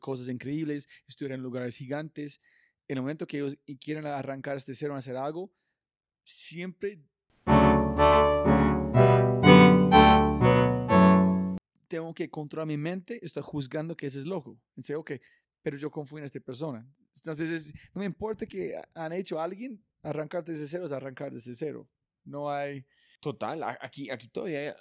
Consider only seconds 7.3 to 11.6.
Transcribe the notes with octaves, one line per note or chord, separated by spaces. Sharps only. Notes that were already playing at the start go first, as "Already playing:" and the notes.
D2 C#3 F#3 A3 D5
D2 D3 A3 D5
D2 C#3 F#3
B2 G3 B3 E5
F#2 D3 G3 B3 F#5
D2 D3 A3 G5
B2 F#3 B3
F#2 E3 A3 C#5